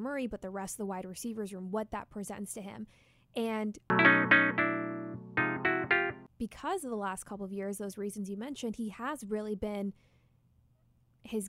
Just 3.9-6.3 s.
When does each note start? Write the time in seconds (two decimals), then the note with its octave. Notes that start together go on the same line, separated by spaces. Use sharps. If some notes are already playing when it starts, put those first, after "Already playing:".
Already playing: B2 F#3 A3
3.99 E4
4.05 C#4 D#4
4.31 C#4 D#4
4.58 D4 E4
5.37 C3 F3 G#3 D#4 F4
5.65 E4 F#4
5.91 F4 G4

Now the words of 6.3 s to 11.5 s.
because of the last couple of years, those reasons you mentioned, he has really been– his